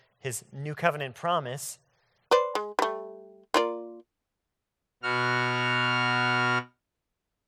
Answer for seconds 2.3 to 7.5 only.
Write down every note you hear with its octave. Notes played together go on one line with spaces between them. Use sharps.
B4 C5 D5
G#3
G3 A3
A#3 F4 D5
B2 F#4 F6